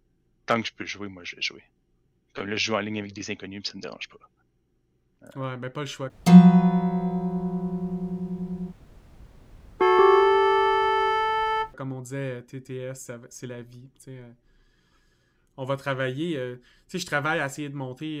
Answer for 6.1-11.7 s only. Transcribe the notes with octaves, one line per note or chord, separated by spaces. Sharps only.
F3 F#3 B4
F#4 A4
G4